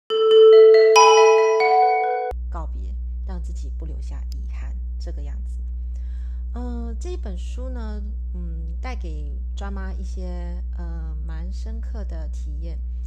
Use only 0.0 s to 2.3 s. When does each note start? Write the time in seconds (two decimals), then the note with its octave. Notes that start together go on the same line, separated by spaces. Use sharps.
0.10 A4
0.31 A4
0.53 E5
0.74 E5
0.96 A4 G#5 B5
1.17 E5
1.38 E5
1.60 F#5
1.82 B4
2.04 B4